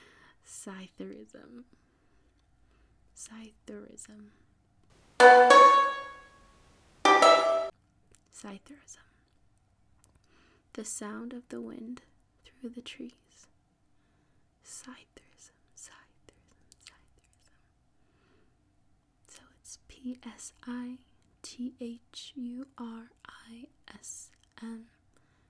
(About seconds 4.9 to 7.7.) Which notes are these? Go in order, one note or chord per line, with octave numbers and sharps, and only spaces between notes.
B3
C#5
G4
E5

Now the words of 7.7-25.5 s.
Psithurism. The sound of the wind through the trees. Psithurism. Psithurism. Psithurism. So it's P S I T H U R I S M.